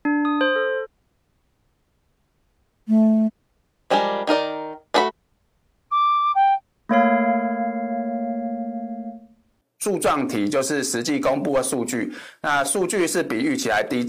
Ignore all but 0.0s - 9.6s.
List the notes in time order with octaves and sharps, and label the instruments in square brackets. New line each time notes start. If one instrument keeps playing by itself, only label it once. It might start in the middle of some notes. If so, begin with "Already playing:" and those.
[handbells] D4
D#6
C5
A4
[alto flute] A3
[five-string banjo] F3 G3 G#3 D4 A#4
D#3 D#4 A#4 D5
A3 D4 F#4 A4 B5
[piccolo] D6
G5
[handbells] A3 A#3 C#5 F5